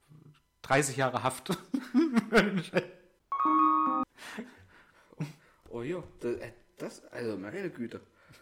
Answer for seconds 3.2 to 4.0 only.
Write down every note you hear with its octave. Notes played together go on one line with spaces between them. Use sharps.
C#6
D#6
D#4 C#6
D#6
C4 D#6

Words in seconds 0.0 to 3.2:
30 Jahre Haft.